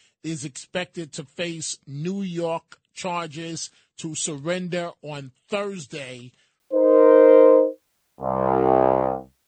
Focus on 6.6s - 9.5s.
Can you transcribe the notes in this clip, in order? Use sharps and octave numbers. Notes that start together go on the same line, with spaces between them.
D#4 A#4 C5
C2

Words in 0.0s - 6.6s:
is expected to face New York charges to surrender on Thursday